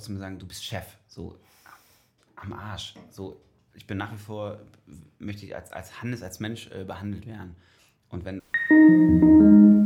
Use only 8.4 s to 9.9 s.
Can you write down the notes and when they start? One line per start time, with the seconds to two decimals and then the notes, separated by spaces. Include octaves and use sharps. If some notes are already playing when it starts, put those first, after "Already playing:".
8.54 A#6
8.71 D#4
8.89 F3
9.09 E2
9.22 D#4
9.40 G#3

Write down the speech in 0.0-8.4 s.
zu mir sagen, du bist Chef, so am Arsch, so ich bin nach wie vor, möchte ich als, als Hannes, als Mensch äh, behandelt werden. Und wenn